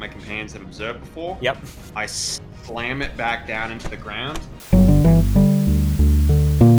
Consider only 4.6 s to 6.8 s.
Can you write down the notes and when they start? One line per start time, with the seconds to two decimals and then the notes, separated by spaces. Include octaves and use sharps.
4.72 G1 F#3
4.88 D3
5.04 G1 E3
5.35 D3 G3
5.67 D2
5.99 D2
6.29 D3
6.61 A#2 A#3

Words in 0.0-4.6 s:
my companions have observed before. Yep. I slam it back down into the ground,